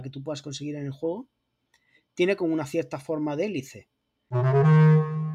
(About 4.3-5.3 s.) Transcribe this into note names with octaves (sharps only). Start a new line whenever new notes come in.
B2
C3
C#3
D#3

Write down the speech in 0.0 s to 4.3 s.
que tú puedas conseguir en el juego, tiene como una cierta forma de hélice.